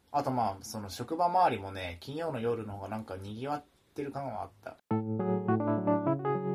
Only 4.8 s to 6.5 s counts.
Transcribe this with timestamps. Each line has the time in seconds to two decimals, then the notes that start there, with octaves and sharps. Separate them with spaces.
4.91 A2 A4
5.19 F#3 G#4
5.48 A2 F#4
5.60 D4
5.68 E4
5.78 F#3
5.87 D4
6.06 C#3 E4
6.19 F#4
6.25 G#4
6.35 F#3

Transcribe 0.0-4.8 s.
あとまあ、その職場周りもね、金曜の夜の方がなんか賑わってる感はあった。